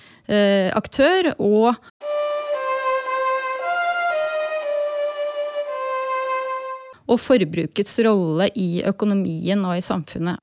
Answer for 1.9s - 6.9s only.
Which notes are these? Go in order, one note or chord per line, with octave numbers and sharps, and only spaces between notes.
D5
C5
C5
F5
D#5
D5
C5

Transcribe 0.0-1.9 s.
eh, aktør, og,